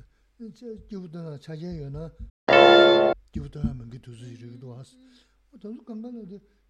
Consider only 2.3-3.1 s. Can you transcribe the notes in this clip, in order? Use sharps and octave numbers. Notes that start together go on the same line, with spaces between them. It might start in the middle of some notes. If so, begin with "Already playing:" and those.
C#2 A2 F4 A4 F5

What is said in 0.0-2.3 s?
jibudana chajen yona